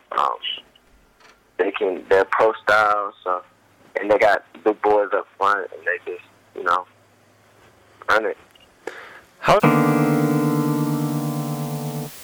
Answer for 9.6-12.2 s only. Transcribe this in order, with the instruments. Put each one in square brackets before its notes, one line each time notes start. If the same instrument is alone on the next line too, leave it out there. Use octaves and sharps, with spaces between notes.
[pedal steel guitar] D3 D#3 A#3 B3